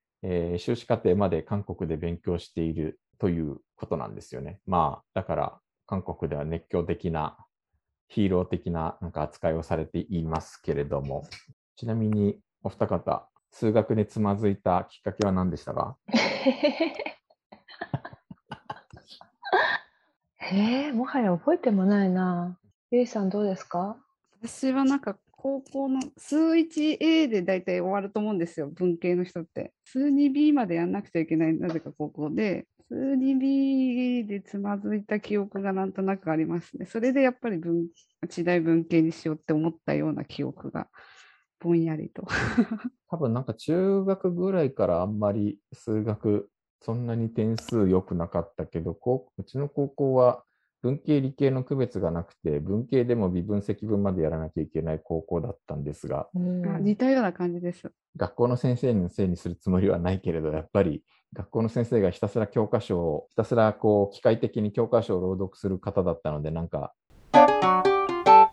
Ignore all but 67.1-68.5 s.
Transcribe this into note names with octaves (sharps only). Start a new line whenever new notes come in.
B3 D4 C#5 D5 F5
G#4
F#3 F#4
G4
F4
G3 A4 G5 A5